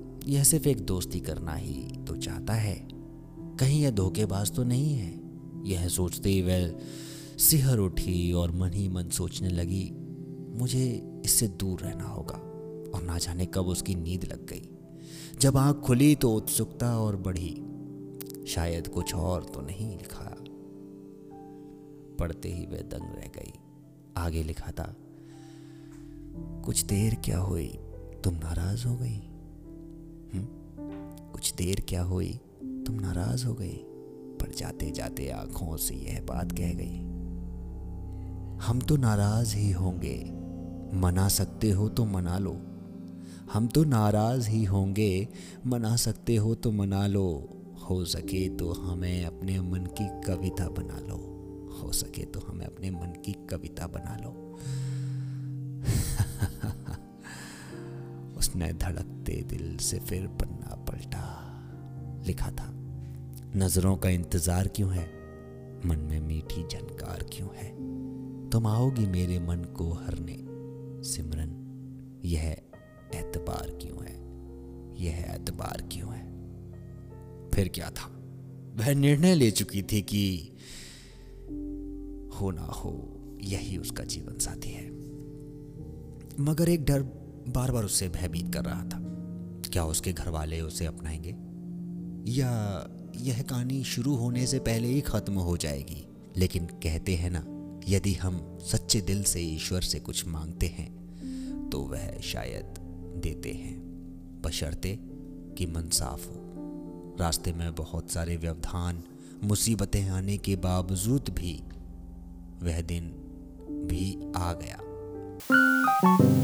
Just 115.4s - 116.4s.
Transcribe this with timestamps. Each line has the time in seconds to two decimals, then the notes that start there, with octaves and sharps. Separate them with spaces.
115.50 C4 F6 F#6
115.84 G5 D#6
116.03 F#3 A5 C#6
116.19 G2 B2 D3 C4